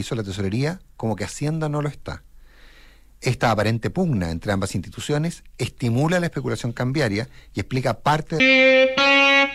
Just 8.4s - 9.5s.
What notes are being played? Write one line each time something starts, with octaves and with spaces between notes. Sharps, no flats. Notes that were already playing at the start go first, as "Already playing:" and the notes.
Already playing: C4
C#4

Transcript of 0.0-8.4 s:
hizo la tesorería como que Hacienda no lo está. Esta aparente pugna entre ambas instituciones estimula la especulación cambiaria y explica parte de